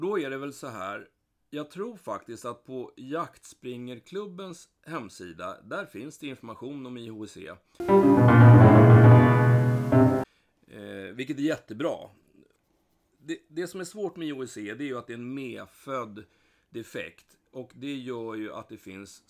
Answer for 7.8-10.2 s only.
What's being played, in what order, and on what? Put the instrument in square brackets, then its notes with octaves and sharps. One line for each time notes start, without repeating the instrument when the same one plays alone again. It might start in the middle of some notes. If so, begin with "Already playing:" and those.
Already playing: [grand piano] F4
[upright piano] G3
C#3
B2
A#2
B2
G#2
[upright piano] A2 [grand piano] C#3 E3 G#3
[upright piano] A#2
A#2
B2
C3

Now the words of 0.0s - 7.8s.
då är det väl så här, jag tror faktiskt att på Jaktspringerklubbens hemsida, där finns det information om IHC.